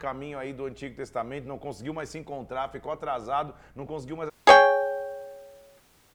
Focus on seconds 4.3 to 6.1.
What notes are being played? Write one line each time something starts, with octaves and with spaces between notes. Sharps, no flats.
G#4 C#5 G5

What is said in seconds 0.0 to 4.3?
caminho aí do Antigo Testamento, não conseguiu mais se encontrar, ficou atrasado, não conseguiu mais